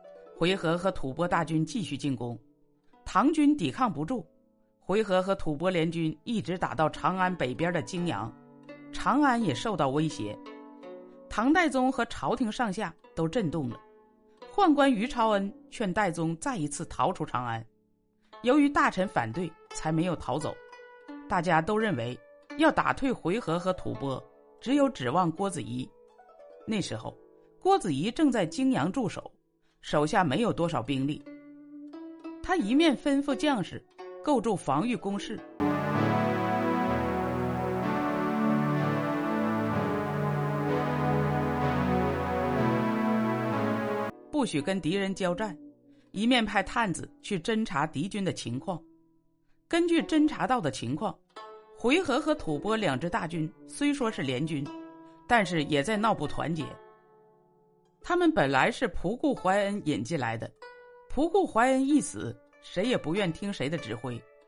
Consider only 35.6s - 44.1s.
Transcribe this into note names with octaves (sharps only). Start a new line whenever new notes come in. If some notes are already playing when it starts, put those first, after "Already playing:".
Already playing: F#2 D3 G#3 D4
A2 F#3 B3 E4
E2 B2 F#3
D3 F#3 A3 D4
A2 E3 A3 D4
F#2 D3 G#3
E2 D3 G#3 B3
E2 C#3 F#3 B3
B2 A3 E4
A2 G#3 C#4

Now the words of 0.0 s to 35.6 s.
回纥和吐蕃大军继续进攻。唐军抵抗不住，回纥和吐蕃联军一直打到长安北边的泾阳，长安也受到威胁。唐代宗和朝廷上下都震动了。宦官于朝恩劝代宗再一次逃出长安，由于大臣反对，才没有逃走。大家都认为要打退回纥和吐蕃，只有指望郭子仪。那时候，郭子仪正在泾阳驻守，手下没有多少兵力。他一面吩咐将士构筑防御工事，